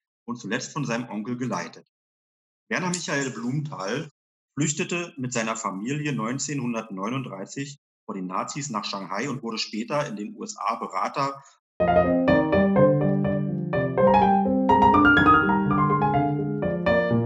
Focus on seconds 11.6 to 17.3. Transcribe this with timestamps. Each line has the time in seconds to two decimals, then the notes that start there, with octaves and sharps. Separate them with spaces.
11.80 F3 D#5
11.88 F5
11.96 D#5
12.04 C4
12.28 D#3 D5
12.52 G3 D5
12.76 D3 C5
13.00 G3 D5
13.24 D3 D5
13.48 F3
13.73 C3 D5
13.98 G3 C5
14.07 A#5
14.14 G#5
14.21 G3 G5
14.45 C4
14.69 G#3 A#5
14.82 A#5
14.93 D4 D6
15.05 F6
15.17 D#3 G#6
15.26 D#6
15.34 F6
15.42 G3
15.49 A#5
15.65 D3
15.71 D6
15.78 C6
15.90 G#3 C6
16.02 G#5
16.14 D3 F5
16.38 G#3
16.62 F3 D5
16.86 A#3 D5
17.11 A#2